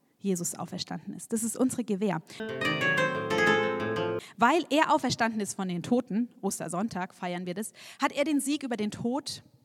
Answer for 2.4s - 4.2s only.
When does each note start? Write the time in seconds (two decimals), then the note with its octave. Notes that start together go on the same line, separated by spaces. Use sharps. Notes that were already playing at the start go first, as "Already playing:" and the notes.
Already playing: A3
2.49 C3
2.61 D#3 D5 D#5
2.81 F#3 C#5
2.97 C4 C5
3.15 A2
3.30 F3 A4
3.38 G#4
3.46 G#3 A4
3.63 C4
3.80 A2
3.96 F3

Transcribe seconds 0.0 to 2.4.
Jesus auferstanden ist. Das ist unsere Gewähr.